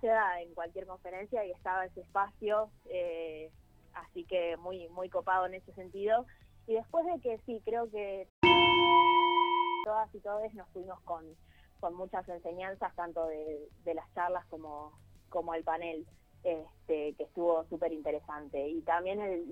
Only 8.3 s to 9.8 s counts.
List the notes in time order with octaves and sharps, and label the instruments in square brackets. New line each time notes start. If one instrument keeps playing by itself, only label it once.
[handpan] F4 [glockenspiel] A#5 C#7 G7 [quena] B5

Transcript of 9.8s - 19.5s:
todas y todos nos fuimos con, con muchas enseñanzas tanto de, de las charlas como como el panel este, que estuvo súper interesante y también